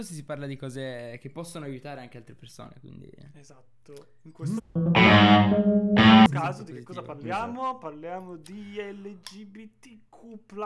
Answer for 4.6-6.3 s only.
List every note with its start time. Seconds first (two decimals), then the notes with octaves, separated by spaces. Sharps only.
4.76 E3
4.86 F3
4.96 A2 F#3
5.06 G#2 G3
5.51 G#3
5.98 A2 A3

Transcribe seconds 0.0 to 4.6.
se si parla di cose che possono aiutare anche altre persone. Quindi. Esatto. In questo